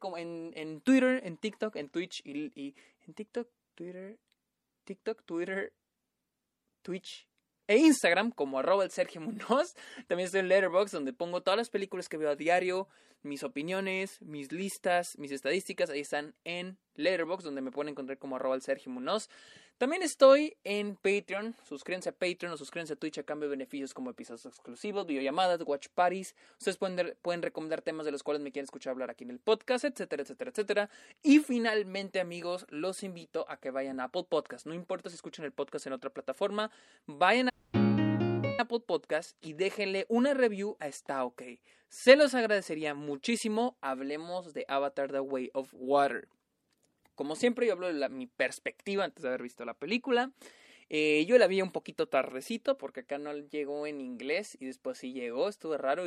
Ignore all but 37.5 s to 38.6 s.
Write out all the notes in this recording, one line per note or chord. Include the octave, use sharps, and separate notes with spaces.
A#2 G#3 C#4 F4
D#4
F4
C#5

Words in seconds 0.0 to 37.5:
como en, en, Twitter, en TikTok, en Twitch y en TikTok, Twitter, TikTok, Twitter, Twitch e Instagram como arroba el Sergio Munoz. También estoy en Letterboxd donde pongo todas las películas que veo a diario, mis opiniones, mis listas, mis estadísticas. Ahí están en Letterboxd donde me pueden encontrar como arroba Sergio Munoz. También estoy en Patreon. Suscríbanse a Patreon o suscríbanse a Twitch a cambio de beneficios como episodios exclusivos, videollamadas, watch parties. Ustedes pueden, pueden recomendar temas de los cuales me quieren escuchar hablar aquí en el podcast, etcétera, etcétera, etcétera. Y finalmente, amigos, los invito a que vayan a Apple Podcast. No importa si escuchan el podcast en otra plataforma, vayan